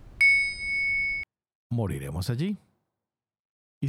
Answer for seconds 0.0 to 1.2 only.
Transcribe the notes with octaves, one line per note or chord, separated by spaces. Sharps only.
C#7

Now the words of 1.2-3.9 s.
moriremos allí. Y